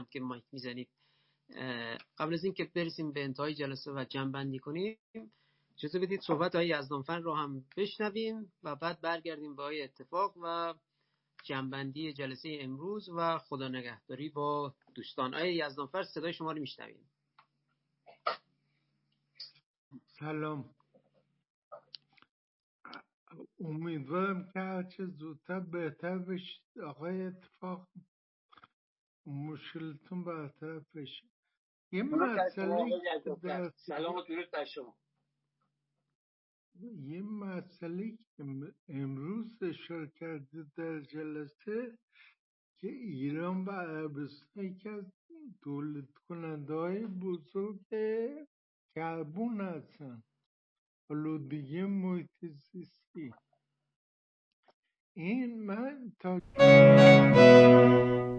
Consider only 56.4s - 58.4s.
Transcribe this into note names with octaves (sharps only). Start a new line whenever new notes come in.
C#3 E3 G#3 C#4 C#5 F#5
C#5 F#5
B2 B3 B4 E5